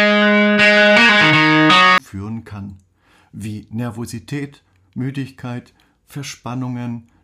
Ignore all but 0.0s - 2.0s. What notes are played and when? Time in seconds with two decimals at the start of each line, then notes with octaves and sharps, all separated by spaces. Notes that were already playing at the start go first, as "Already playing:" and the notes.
Already playing: G#3
0.10 G#6
0.22 F#6
0.58 G#3 F#6
0.77 F#6
0.95 A#3 F#6
1.05 G#3 G#6
1.14 A#6
1.21 D#3 C#7
1.33 D#3
1.69 F#3 D#6